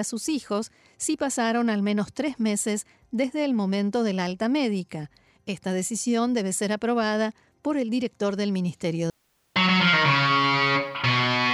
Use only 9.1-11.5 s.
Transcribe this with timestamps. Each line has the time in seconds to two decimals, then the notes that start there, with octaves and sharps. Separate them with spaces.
9.57 F#3
9.69 F#3
9.81 F3
9.93 D#3
10.06 C#3
11.04 B2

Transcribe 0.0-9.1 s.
sus hijos si pasaron al menos tres meses desde el momento de la alta médica. Esta decisión debe ser aprobada por el director del Ministerio